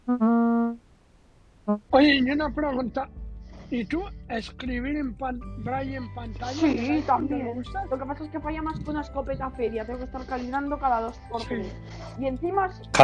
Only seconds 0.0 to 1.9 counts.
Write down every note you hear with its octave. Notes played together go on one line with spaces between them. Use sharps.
B3
A3
A#3
G#3